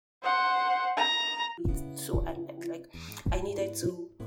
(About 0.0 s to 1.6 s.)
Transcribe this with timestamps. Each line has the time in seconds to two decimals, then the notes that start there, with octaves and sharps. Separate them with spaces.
0.23 C5 F#5
0.97 A#5